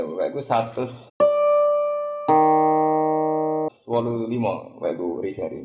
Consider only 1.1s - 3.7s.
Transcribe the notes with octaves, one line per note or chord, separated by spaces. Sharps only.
D5
D#3